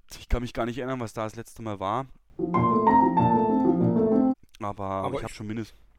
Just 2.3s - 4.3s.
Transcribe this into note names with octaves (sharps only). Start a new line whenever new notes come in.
F3
A#2 C6
A3
C4 A#5
F3
A#2 A5
A3
C4
F3
A#2
A3
C4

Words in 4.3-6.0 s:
aber, aber ich habe schon mindestens.